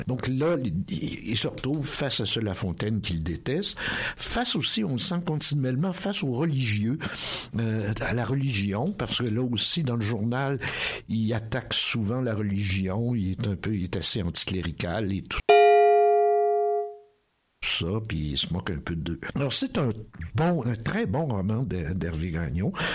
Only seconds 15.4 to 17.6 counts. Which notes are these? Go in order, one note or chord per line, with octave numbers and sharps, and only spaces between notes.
G#4 F5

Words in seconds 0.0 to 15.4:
Donc là, il, il se retrouve face à ce Lafontaine qu'il déteste, face aussi, on le sent continuellement, face aux religieux, euh, à la religion, parce que là aussi, dans le journal, il attaque souvent la religion, il est un peu, il est assez anticlérical et tout